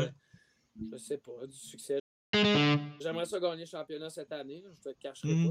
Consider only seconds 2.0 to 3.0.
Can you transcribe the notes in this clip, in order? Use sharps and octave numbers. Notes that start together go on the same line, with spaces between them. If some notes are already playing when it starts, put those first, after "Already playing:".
G#3
G#3
D3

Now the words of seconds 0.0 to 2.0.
euh, je sais pas, du succès.